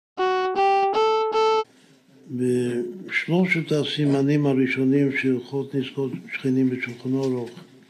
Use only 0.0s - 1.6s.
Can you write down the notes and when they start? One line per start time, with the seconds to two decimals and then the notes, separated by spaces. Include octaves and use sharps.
0.18 F#4
0.56 G4
0.95 A4
1.33 A4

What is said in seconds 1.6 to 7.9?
בשלושת הסימנים הראשונים של הלכות נזקות שכנים בשולחן אורוך,